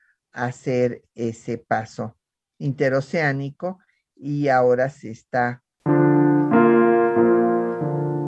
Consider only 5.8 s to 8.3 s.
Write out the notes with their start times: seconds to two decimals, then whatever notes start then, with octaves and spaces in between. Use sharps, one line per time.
5.86 D3 F3 D4
6.51 A#2 A#3 F4
7.16 A#2 F3 A#3 F4
7.81 D3 F3 D4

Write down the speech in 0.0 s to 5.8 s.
hacer ese paso interoceánico y ahora se está